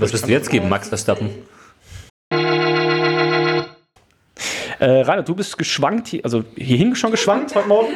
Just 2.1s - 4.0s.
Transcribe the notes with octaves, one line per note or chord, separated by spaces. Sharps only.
D#3 F4 E5 F#5 G#5 F6